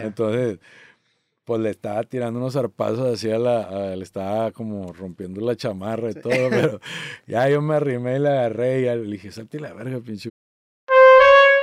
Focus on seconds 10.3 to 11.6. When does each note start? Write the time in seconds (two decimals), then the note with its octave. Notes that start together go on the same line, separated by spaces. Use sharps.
10.91 C5
11.20 C#5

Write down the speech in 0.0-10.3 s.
Entonces, pues le estaba tirando unos zarpazos así a la, a- le estaba como rompiendo la chamarra y todo, pero ya yo me arrimé y la agarré y ya le dije, salte la verga, pinche